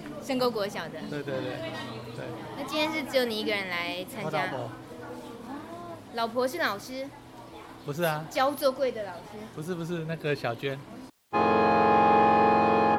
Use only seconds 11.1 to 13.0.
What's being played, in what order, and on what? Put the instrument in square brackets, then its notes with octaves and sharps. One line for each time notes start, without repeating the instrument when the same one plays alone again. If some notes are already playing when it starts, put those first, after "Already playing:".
[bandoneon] F2 A2 D#3 F4 G#4 G#5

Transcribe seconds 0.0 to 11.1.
深沟国小的。对对对，对。那今天是只有你一个人来参加？老婆。是老师？不是啊。教做柜的老师？不是不是，那个小娟。